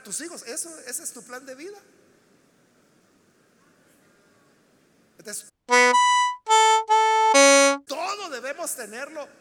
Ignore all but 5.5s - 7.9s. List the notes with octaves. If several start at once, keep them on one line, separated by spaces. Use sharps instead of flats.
B3
B5
A4
A4
C#4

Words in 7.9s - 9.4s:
todo debemos tenerlo